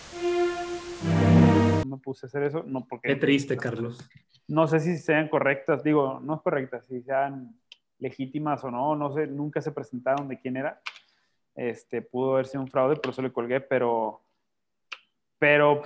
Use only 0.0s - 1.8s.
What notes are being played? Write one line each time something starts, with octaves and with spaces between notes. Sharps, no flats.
F4
G2 E3 G3 A#3 E4
D#4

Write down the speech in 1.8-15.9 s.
me puse a hacer eso, no porque... Qué triste, Carlos. No sé si sean correctas, digo, no es correctas, si sean legítimas o no, no sé, nunca se presentaron de quién era este, pudo haber sido un fraude, por eso le colgué, pero, pero